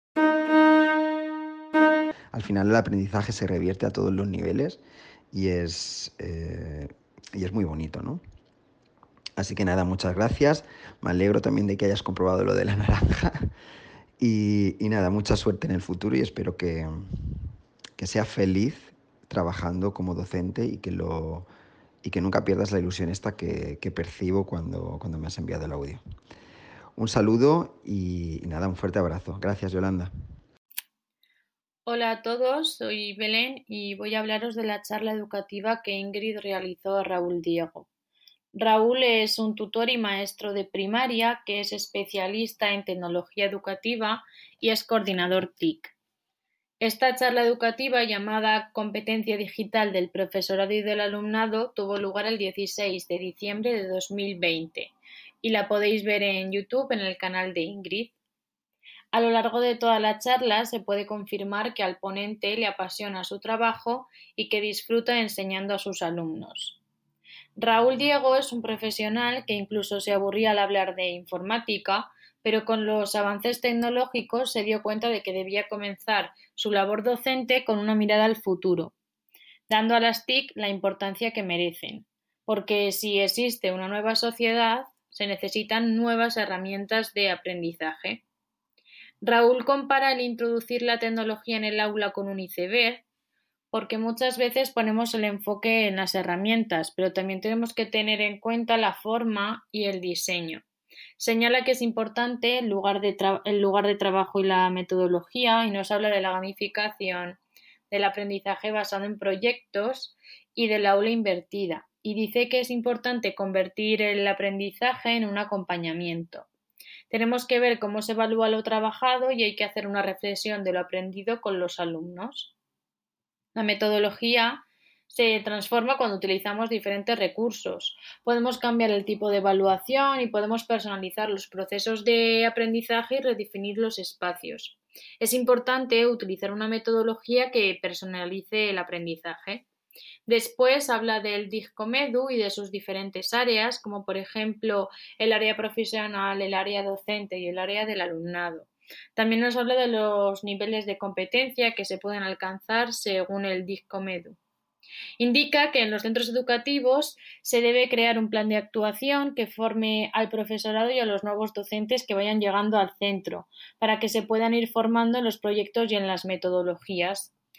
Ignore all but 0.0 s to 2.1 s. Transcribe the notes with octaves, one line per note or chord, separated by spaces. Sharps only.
D#4
D#4
D#4